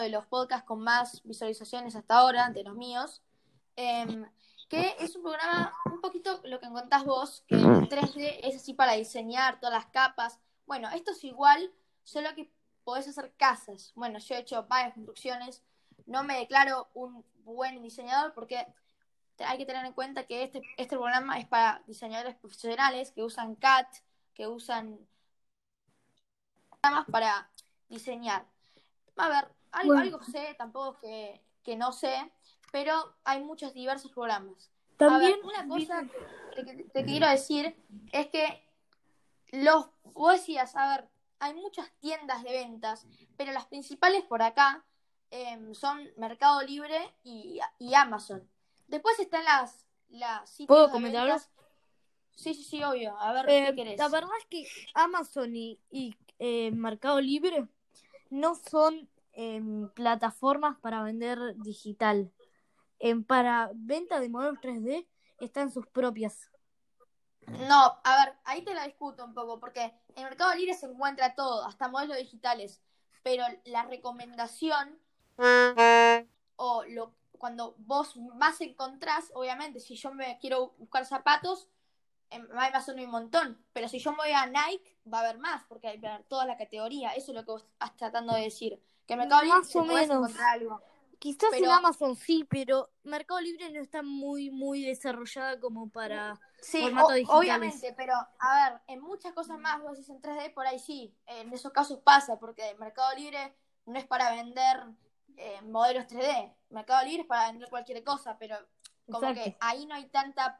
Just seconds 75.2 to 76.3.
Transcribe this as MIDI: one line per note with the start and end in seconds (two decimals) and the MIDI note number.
75.41 75.66 59
75.78 76.13 58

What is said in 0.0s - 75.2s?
de los podcasts con más visualizaciones hasta ahora, de los míos. Em, que es un programa un poquito lo que contás vos, que en 3D es así para diseñar todas las capas. Bueno, esto es igual, solo que podés hacer casas. Bueno, yo he hecho varias construcciones. No me declaro un buen diseñador porque hay que tener en cuenta que este, este programa es para diseñadores profesionales que usan CAT, que usan programas para diseñar. A ver, algo, algo sé, tampoco que, que no sé, pero hay muchos diversos programas. También una cosa que te, quiero decir es que los, vos decías, a ver, hay muchas tiendas de ventas, pero las principales por acá em, son Mercado Libre y, Amazon. Después están las, las ¿Puedo comentar Sí, sí, sí, obvio. A ver, ¿qué eh, querés? La verdad es que Amazon y, eh, Mercado Libre no son em, plataformas para vender digital. Em, para venta de modelos 3D están sus propias. No, a ver, ahí te la discuto un poco, porque en Mercado Libre se encuentra todo, hasta modelos digitales, pero la recomendación